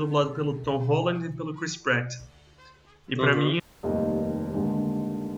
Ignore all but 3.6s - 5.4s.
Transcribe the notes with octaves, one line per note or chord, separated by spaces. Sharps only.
F1 D#2 D#3 G3 D#5
D#2 D3 G#3 D4